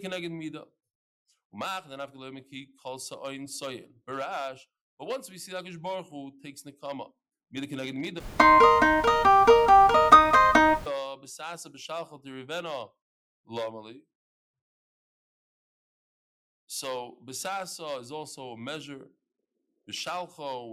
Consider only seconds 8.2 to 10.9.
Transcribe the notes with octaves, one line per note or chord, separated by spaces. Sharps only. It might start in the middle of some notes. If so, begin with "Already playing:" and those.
D#4 C6
A#4 D#5
D#4
A#4 D#5
G4
A#4 D#5
G4
A#4
D#5
D#4 D#6
C5 D#5
D#4